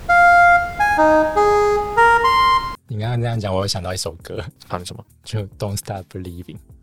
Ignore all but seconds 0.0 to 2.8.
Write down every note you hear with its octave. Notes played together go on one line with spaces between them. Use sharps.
F5
G#5
D#4
G#4
A#4
C6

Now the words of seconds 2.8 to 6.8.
你刚刚这样讲，我有想到一首歌，好，你什么？就 Don't Stop Believing，